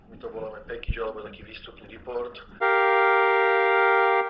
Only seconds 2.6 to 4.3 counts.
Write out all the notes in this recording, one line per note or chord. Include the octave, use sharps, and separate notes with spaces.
G4 A#4 F5